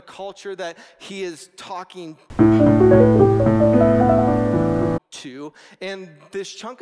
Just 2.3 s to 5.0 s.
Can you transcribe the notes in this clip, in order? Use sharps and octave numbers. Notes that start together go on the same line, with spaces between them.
A2 E4
D4
A2
F#4
A2 C#5
B4
A4
A2 G4
C#5
A2
D5
B3
E5
B3 F#5
E5
F#5
D4
E3
E3